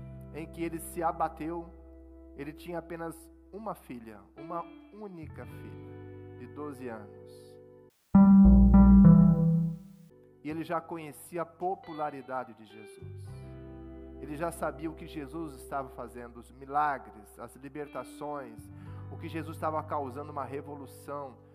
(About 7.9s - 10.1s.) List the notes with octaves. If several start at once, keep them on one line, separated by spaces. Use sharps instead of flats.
G3
A#1
G3
E3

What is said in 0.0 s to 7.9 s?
em que ele se abateu, ele tinha apenas uma filha, uma única filha, de 12 anos.